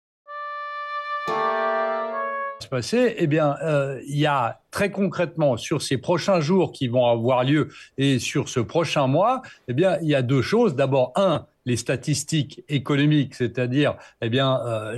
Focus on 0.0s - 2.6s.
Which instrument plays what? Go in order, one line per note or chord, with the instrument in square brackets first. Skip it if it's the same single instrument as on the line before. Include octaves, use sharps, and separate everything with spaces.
[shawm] D5
[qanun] A3 [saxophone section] A#3 E5 [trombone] G4
[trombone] C#5